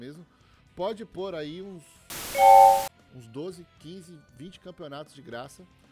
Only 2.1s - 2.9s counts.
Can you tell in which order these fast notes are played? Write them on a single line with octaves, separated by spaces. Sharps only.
C#5 G5 A5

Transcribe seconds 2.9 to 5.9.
uns 12, 15, 20 campeonatos de graça.